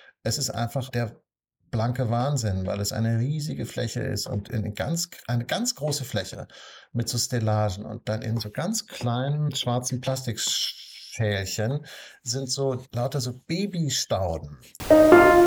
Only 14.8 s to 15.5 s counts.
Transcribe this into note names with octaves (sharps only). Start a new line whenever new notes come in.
D#4
F4